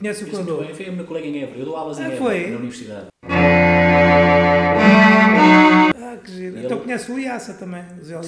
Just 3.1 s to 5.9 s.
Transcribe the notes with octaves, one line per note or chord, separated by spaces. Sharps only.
F2 D3
G3 A3
F#3 D#4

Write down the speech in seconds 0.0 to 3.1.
Conhece o Codô? Foi o meu colega em Évora. Eu dou aulas em ah, Évora, foi? na universidade.